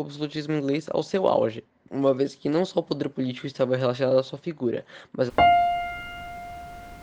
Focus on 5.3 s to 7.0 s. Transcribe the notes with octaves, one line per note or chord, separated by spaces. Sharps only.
F5